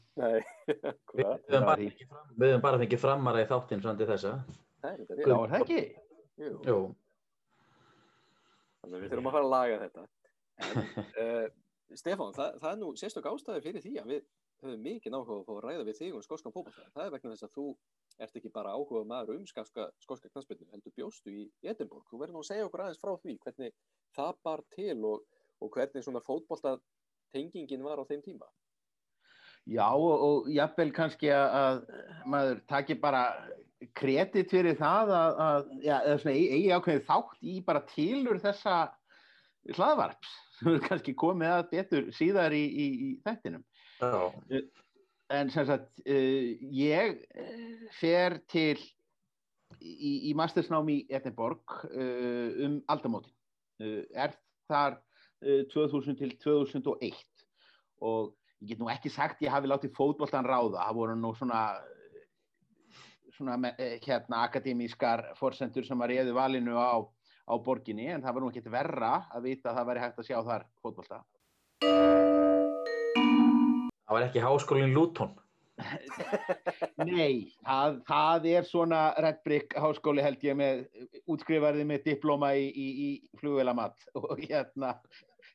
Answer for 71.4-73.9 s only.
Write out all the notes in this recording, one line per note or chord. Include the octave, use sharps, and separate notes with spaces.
D4 B4 D5 E5 D#6
A#4
A#3 B3 D4 F#5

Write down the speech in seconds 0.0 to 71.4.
Nei, Við höfum bara fram- við höfum bara fengið framara í þáttinn svona til þessa. það er þetta er það ekki? Jú. Jú, Þannig að við þurfum að fara að laga þetta. En, uh, Stefán, það, það er nú sérstök ástæði fyrir því að við höfum mikið náhuga að fá að ræða við þig um skoskan fókbalta. Það er vegna þess að þú ert ekki bara áhuga maður um skoska knastbyrnu, heldur bjóstu í Edinborg. Þú verður nú að segja okkur aðeins frá því hvernig það bar til og, og hvernig svona fótbolta tengingin var á þeim tíma. Já, og, og jafnvel kannski að, að maður taki bara kredit fyrir það að, að já, eða svona eigi eigi ákveðið þátt í bara tilur þessa hlaðvarps sem er kannski komið að betur síðar í, í, í þettinum. já, En sem sagt, uh, ég eh, fer til í, í mastersnám í Edinborg uh, um aldamótin. Uh, er þar 2000 til 2001 og ég get nú ekki sagt ég hafi látið fótboltan ráða. Það voru nú svona, svona eh, hérna, akademískar forsendur sem að reyðu valinu á, á borginni en það var nú ekkert verra að vita að það væri hægt að sjá þar fótbolta.